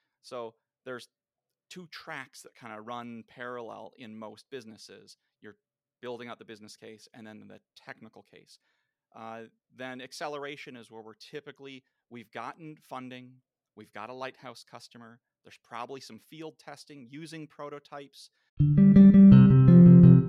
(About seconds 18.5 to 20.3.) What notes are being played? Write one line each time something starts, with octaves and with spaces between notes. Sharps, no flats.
D3
G3
G3
G3
C3
C3
F3
C3
C3